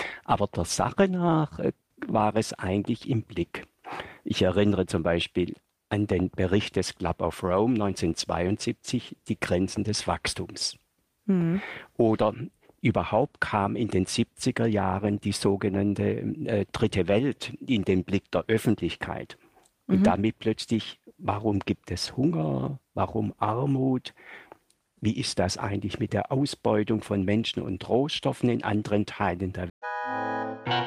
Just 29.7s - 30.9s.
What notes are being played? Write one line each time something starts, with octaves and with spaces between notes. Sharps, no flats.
B4 D#5 G#5
A2 C4
B2 C#4 F4 A#4 B4 F#5 A#5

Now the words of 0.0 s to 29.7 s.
Aber der Sache nach äh, war es eigentlich im Blick. Ich erinnere zum Beispiel an den Bericht des Club of Rome 1972, die Grenzen des Wachstums. Mhm. Oder überhaupt kam in den 70er Jahren die sogenannte äh, Dritte Welt in den Blick der Öffentlichkeit. Und mhm. damit plötzlich, warum gibt es Hunger? Warum Armut? Wie ist das eigentlich mit der Ausbeutung von Menschen und Rohstoffen in anderen Teilen der